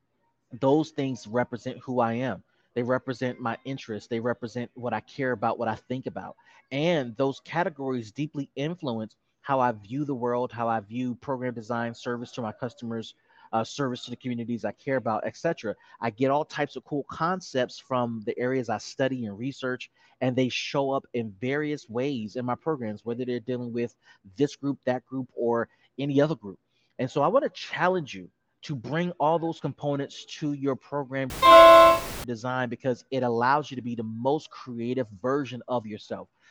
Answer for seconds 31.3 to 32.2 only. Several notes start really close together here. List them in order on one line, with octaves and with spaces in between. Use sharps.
C5 E4 D4 E5 C#5